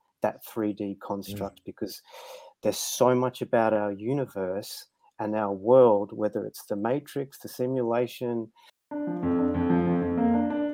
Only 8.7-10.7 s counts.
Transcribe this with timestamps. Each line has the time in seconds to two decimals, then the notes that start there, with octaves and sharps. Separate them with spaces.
8.91 D4
9.07 F3
9.23 F2
9.38 D4
9.54 F2
9.70 F3
9.86 F2
10.01 F2
10.17 A#3
10.34 D4
10.50 D4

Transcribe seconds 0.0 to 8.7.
that 3D construct mm. because there's so much about our universe and our world, whether it's the matrix, the simulation,